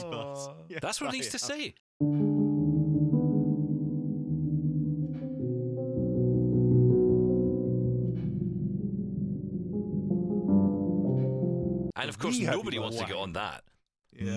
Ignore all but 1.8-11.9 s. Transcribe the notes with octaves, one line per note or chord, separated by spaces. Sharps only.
D3
G#3
G#3
D#2
D3
D3
B3
G#3
B3
B3
B3
G#3
D#2
D3
B3
B3
C4
C4
B2
C4
C4
B1
B2
B1
B2
B2
B2
B1
C4
B1
B2
B1
F3
G1
F3
G1
G#3
G#3
G1
G2
F3
G#3
G1
F3
G#3
G2
G2
F3
C3
C4
F3
C2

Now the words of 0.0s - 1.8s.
happy bus? Yes, That's what it I needs to say.